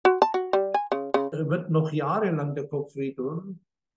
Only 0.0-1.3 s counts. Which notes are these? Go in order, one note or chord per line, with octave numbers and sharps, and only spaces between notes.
F#4
A5
F#4
G3
G#5
C#3
C#3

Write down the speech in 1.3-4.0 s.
wird noch jahrelang der Kopf weh tun,